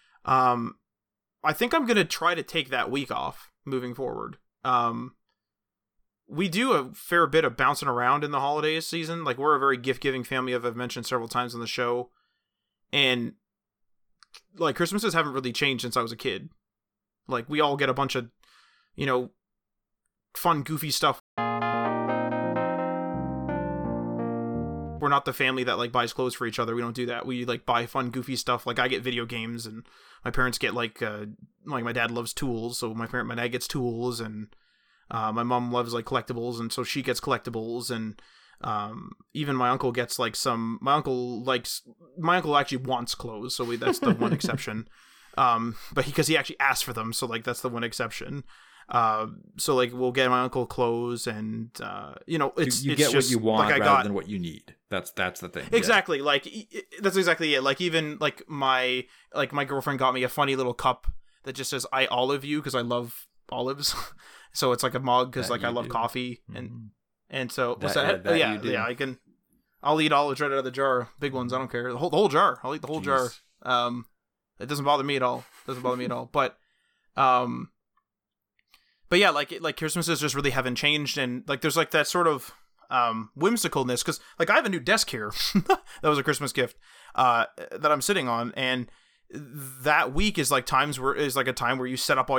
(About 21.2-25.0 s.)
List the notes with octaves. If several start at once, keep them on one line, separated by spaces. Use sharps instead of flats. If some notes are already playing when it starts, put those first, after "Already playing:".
A#2 F4 G#4
F4 G#4
A#2
D#4 G4
C4 D#4
C4 D#4
F3
C4 D#4
C4
C2
F3 D4
A#2
A#3
D#2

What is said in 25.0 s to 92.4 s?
We're not the family that like buys clothes for each other. We don't do that. We like buy fun goofy stuff. Like i get video games and my parents get like uh like my dad loves tools. So my parent my dad gets tools and uh, my mom loves like collectibles. And so she gets collectibles and um even my uncle gets like some my uncle likes my uncle actually wants clothes so we, that's the one exception um but because he, he actually asked for them so like that's the one exception uh, so like we'll get my uncle clothes, and uh, you know, it's you, you it's get just, what you want like rather got, than what you need. That's that's the thing. Exactly. Yeah. Like that's exactly it. Like even like my like my girlfriend got me a funny little cup that just says "I olive you" because I love olives. so it's like a mug because like I love do. coffee mm-hmm. and so that, that? that yeah yeah I can. I'll eat olives right out of the jar, big ones. I don't care. The whole the whole jar. I'll eat the whole Jeez. jar. Um, it doesn't bother me at all. It doesn't bother me at all. But um, but yeah, like like Christmases just really haven't changed, and like there's like that sort of um, whimsicalness because like I have a new desk here that was a Christmas gift uh, that I'm sitting on, and that week is like times where is like a time where you set up all